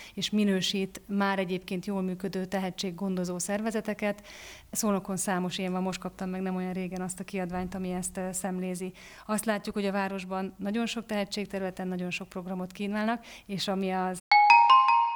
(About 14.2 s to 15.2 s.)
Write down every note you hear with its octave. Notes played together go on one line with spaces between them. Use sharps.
G#5
A#5
C6
A#5